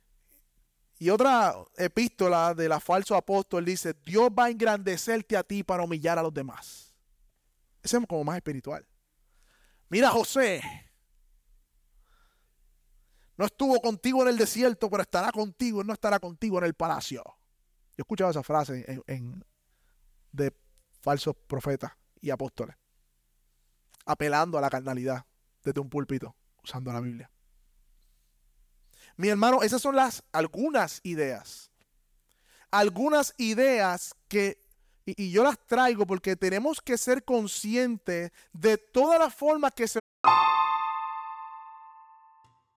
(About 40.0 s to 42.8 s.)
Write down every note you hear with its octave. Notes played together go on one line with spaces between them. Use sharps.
A5 C6 C#6 D#6